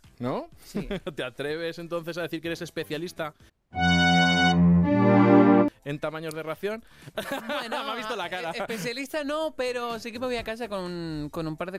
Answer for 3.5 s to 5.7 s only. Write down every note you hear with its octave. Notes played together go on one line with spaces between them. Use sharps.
F2 F#5
A#2 G3 D4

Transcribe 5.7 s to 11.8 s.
en tamaños de ración? Bueno, Me ha visto la cara. eh, Especialista no, pero sí que me voy a casa con, con un par de